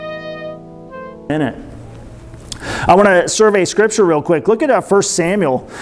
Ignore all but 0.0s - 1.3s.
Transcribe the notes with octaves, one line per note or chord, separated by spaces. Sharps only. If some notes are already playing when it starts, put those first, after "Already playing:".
Already playing: A2 E3 G3 B3 E4 D#5
F#2 E3 A3 C5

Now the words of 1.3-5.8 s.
in it. I want to survey scripture real quick. Look at uh, 1 Samuel